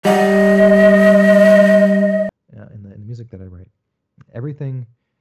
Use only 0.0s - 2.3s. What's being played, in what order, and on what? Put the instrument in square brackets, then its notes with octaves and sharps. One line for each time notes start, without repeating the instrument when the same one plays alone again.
[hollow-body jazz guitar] G3 F#5 [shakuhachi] D#5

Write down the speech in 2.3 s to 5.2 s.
uh, in the in the music that I write. Everything